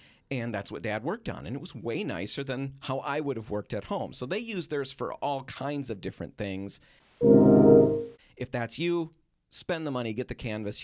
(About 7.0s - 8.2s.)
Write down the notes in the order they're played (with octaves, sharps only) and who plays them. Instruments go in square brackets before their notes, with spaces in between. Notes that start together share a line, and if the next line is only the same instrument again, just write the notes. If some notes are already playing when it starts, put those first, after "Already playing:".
[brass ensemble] G#1 C#2 G#2 C3 A#4